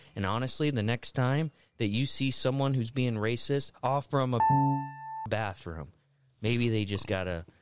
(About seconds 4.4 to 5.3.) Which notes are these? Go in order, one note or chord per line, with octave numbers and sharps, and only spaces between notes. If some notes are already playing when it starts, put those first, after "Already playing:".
Already playing: A5
C#3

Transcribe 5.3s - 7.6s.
bathroom. Maybe they just gotta